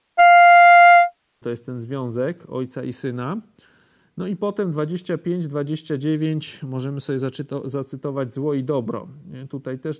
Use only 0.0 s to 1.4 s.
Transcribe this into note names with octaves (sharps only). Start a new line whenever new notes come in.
F5